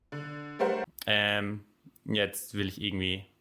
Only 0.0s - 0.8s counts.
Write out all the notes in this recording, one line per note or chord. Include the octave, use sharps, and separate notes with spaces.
D3
G3 A3 A#4 C5 F#5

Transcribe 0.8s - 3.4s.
Ähm, jetzt will ich irgendwie